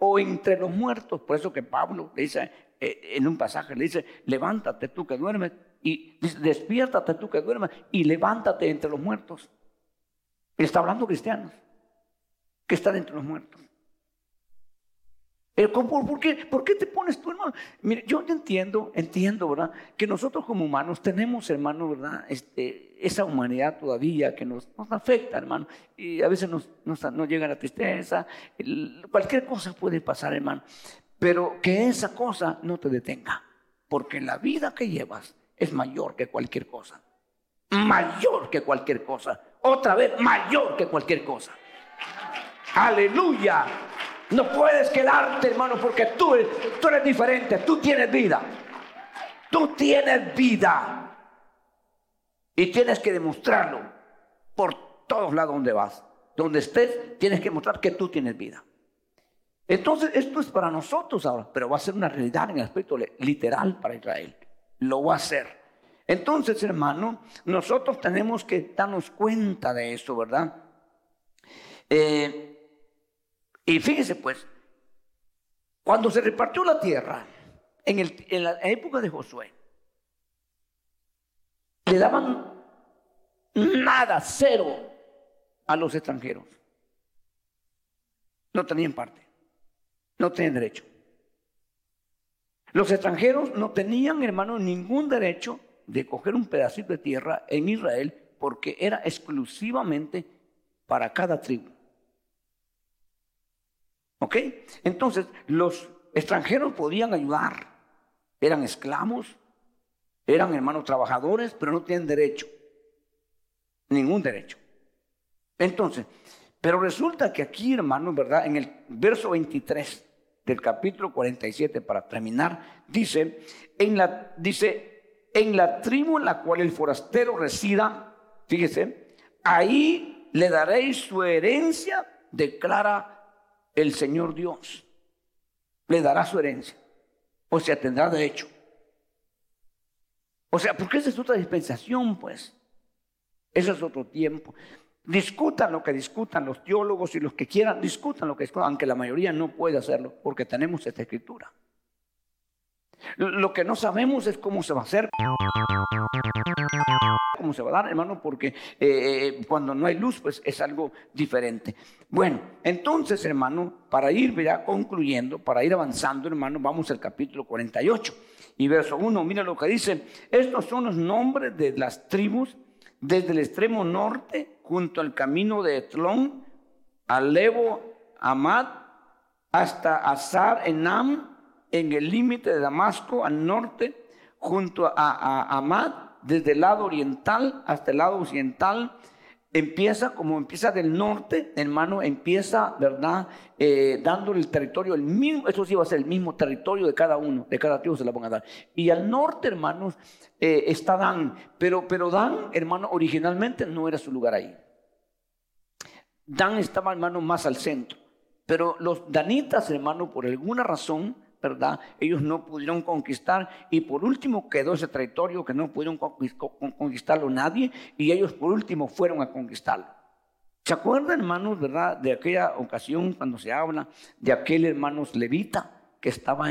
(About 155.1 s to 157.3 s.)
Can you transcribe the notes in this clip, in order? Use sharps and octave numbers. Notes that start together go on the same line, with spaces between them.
A5
A2
C3 C6
G2 D6
F6
A2 D6
G2 F6
A2
C3
A2
A2
F3
D3 G6
C7
D3
A5
C3 C6
A2 D6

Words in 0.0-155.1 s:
o entre los muertos? Por eso que Pablo le dice eh, en un pasaje, le dice, levántate tú que duermes y despiértate tú que duermes y levántate entre los muertos. Está hablando cristianos que están entre los muertos. ¿Por, qué, ¿Por qué te pones tú, hermano? Mire, yo entiendo, entiendo, ¿verdad? Que nosotros como humanos tenemos, hermano, ¿verdad? Este, esa humanidad todavía que nos, nos afecta, hermano. Y a veces nos, nos, llega la tristeza, cualquier cosa puede pasar, hermano. Pero que esa cosa no te detenga, porque la vida que llevas es mayor que cualquier cosa. Mayor que cualquier cosa. Otra vez, mayor que cualquier cosa. Aleluya. No puedes quedarte, hermano, porque tú, tú eres diferente, tú tienes vida. Tú tienes vida. Y tienes que demostrarlo por todos lados donde vas. Donde estés, tienes que mostrar que tú tienes vida. Entonces, esto es para nosotros ahora, pero va a ser una realidad en el aspecto literal para Israel. Lo va a hacer. Entonces, hermano, nosotros tenemos que darnos cuenta de eso, ¿verdad? Eh, y fíjese pues, cuando se repartió la tierra, en, en la época de Josué, le daban nada, cero, a los extranjeros. No tenían parte, no tenían derecho. Los extranjeros no tenían, hermano, ningún derecho de coger un pedacito de tierra en Israel porque era exclusivamente para cada tribu. ¿Ok? Entonces, los extranjeros podían ayudar. Eran esclavos, eran hermanos trabajadores, pero no tienen derecho. Ningún derecho. Entonces, pero resulta que aquí, hermanos, ¿verdad? En el verso 23 del capítulo 47, para terminar, dice, en la, dice, en la tribu en la cual el forastero resida, fíjese, ahí le daréis su herencia, declara el Señor Dios le dará su herencia. O sea, tendrá derecho. O sea, porque esa es otra dispensación, pues. Ese es otro tiempo. Discutan lo que discutan los teólogos y los que quieran, discutan lo que discutan, aunque la mayoría no puede hacerlo, porque tenemos esta escritura. Lo que no sabemos es cómo se va a hacer,